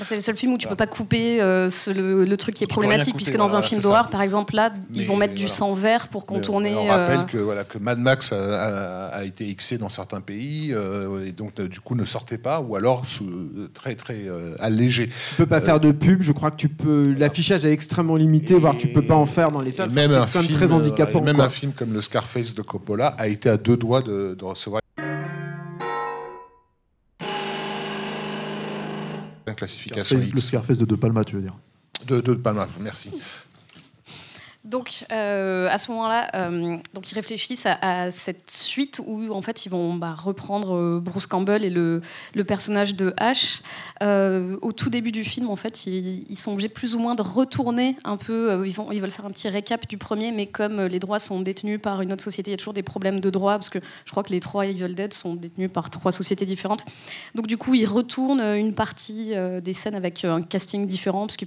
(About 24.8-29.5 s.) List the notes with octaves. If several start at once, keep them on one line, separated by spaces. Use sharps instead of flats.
D3 D#4 C#5 G#6
F3 F4
D2 F#4 A#4 G#5 C6 E6
B5
D#3 G#3 A#3 G4 A4 G#5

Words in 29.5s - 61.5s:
une classification X. Le Scarface de De Palma, tu veux dire de, de Palma, merci. Donc, euh, à ce moment-là, euh, donc ils réfléchissent à, cette suite où, en fait, ils vont bah, reprendre euh, Bruce Campbell et le, personnage de Ash. au tout début du film, en fait, ils, sont obligés plus ou moins de retourner un peu. ils, vont, ils veulent faire un petit récap du premier, mais comme les droits sont détenus par une autre société, il y a toujours des problèmes de droits, parce que je crois que les trois Evil Dead sont détenus par trois sociétés différentes. Donc, du coup, ils retournent une partie des scènes avec un casting différent, parce qu'ils